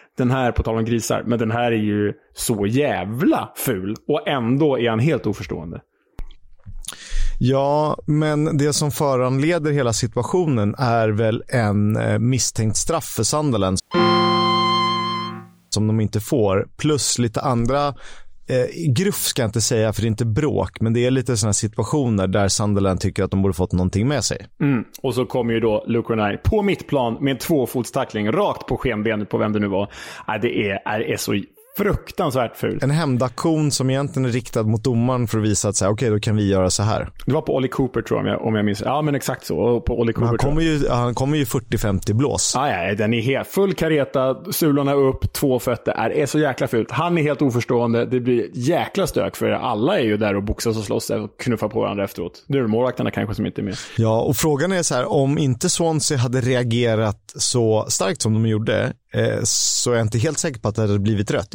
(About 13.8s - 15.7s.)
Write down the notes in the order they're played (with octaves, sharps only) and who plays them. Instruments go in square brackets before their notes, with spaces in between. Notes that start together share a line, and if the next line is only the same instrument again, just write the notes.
[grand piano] A2 F3 [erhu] C6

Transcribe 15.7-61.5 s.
som de inte får. Plus lite andra eh, gruff ska jag inte säga, för det är inte bråk, men det är lite sådana situationer där Sunderland tycker att de borde fått någonting med sig. Mm. Och så kommer ju då Luke Renai på mittplan med en tvåfotstackling rakt på skenbenet på vem det nu var. Äh, det är, är, är så Fruktansvärt fult. En hämndaktion som egentligen är riktad mot domaren för att visa att okej, okay, då kan vi göra så här. Det var på Ollie Cooper tror jag, om jag, om jag minns Ja, men exakt så. På Ollie Cooper, han, kommer ju, han kommer ju 40-50 blås. Ah, ja, den är helt full kareta, sulorna upp, två fötter. Det är så jäkla fult. Han är helt oförstående. Det blir jäkla stök för alla är ju där och boxas och slåss och knuffar på varandra efteråt. Nu är det målvakterna kanske som inte är med. Ja, och frågan är så här, om inte Swansea hade reagerat så starkt som de gjorde, så så är jag inte helt säker på att det hade blivit rött.